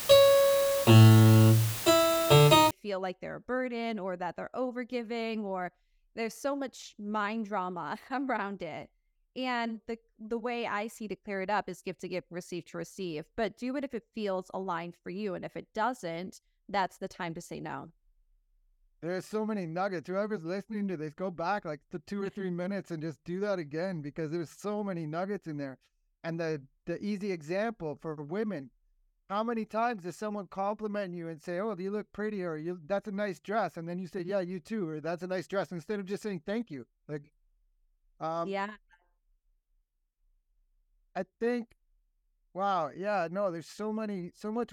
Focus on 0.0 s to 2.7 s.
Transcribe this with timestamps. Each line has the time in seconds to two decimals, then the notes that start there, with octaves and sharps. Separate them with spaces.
0.09 C#5
0.87 A2
1.86 E4
2.31 D3
2.51 D#4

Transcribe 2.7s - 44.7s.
feel like they're a burden or that they're overgiving, or there's so much mind drama around it. And the the way I see to clear it up is give to give, receive to receive. But do it if it feels aligned for you. And if it doesn't, that's the time to say no. There's so many nuggets. Whoever's listening to this, go back like to two or three minutes and just do that again because there's so many nuggets in there. And the the easy example for women. How many times does someone compliment you and say, "Oh, you look pretty," or "You that's a nice dress," and then you say, "Yeah, you too," or "That's a nice dress," instead of just saying thank you. Like, um, yeah. I think, wow, yeah, no, there's so many, so much